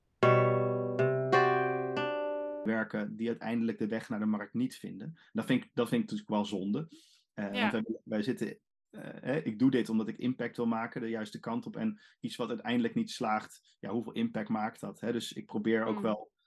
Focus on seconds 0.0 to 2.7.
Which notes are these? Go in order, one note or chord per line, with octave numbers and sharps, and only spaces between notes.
B2 G3 C#5 E5
C3
F#4 G4 C5 D5
D4